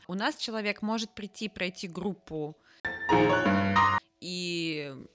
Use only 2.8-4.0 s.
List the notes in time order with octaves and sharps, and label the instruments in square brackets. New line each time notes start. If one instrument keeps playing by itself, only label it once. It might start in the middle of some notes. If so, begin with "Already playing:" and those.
[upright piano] A6
A#1 D#3 G#4 A#5
C#5 F#6
G2
A#5 C6 D6 D#6 A#6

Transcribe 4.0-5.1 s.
и